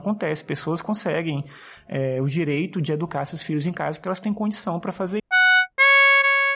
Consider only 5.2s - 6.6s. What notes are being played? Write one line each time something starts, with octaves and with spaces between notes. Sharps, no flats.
F#5
C#5
C#5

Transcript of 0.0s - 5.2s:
Acontece, pessoas conseguem é, o direito de educar seus filhos em casa porque elas têm condição para fazer